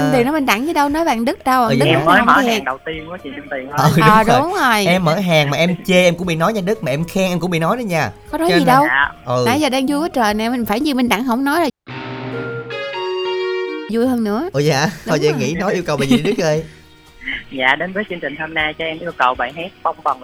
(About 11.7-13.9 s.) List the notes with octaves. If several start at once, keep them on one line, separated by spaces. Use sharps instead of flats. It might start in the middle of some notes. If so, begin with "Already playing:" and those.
B1 C3
A#4
G#4 C#5
F#4 A#5
A#4
D#4